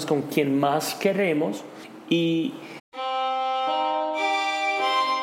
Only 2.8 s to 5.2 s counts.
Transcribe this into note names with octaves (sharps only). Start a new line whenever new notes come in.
C4
D#4
G4 D6
C4 G5 C6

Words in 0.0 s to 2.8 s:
con quien más queremos y,